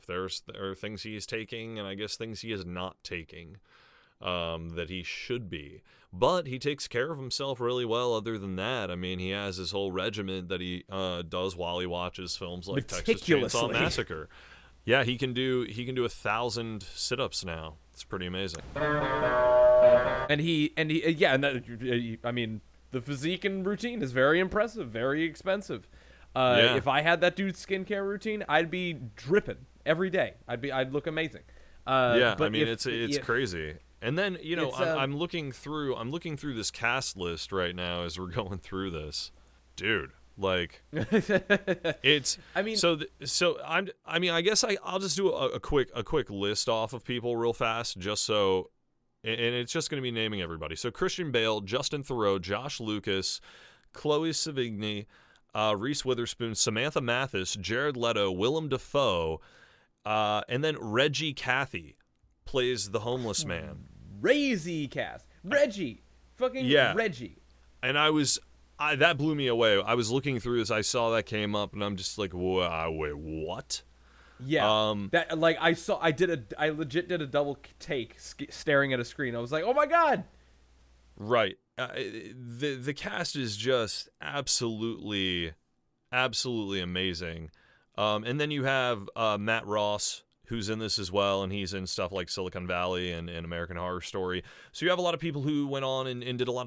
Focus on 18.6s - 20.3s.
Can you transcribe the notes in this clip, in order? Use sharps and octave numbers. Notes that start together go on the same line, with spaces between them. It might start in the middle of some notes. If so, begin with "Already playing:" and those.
C#3
D3
C3
B2
A#2
B2
C3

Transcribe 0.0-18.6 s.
There's there are things he is taking and i guess things he is not taking um, that he should be. But he takes care of himself really well. Other than that, I mean, he has his whole regiment that he uh, does while he watches films like Texas Chainsaw Massacre. Yeah, he can do he can do a thousand sit-ups now. It's pretty amazing.